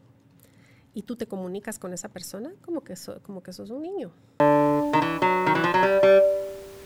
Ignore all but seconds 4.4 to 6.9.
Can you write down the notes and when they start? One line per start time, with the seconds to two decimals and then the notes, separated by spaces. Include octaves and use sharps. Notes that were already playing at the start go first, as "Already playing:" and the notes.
Already playing: D3
4.93 D#3
5.02 E3
5.22 F#3
5.46 D#3
5.55 E3
5.64 F3
5.74 F#3
5.83 G3
6.03 G3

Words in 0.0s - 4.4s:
Y tú te comunicas con esa persona como que, como que sos un niño.